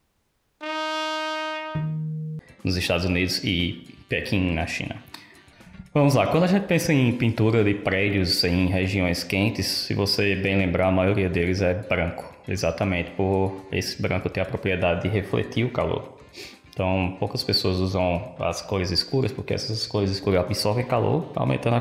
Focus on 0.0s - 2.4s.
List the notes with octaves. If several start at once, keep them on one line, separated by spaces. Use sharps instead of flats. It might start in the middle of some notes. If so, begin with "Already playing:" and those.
D#4
D#3